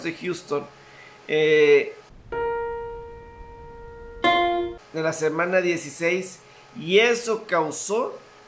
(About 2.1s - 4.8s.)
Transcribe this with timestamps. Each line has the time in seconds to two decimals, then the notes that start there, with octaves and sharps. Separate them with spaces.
2.32 A#4
4.24 F4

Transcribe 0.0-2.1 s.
de Houston eh,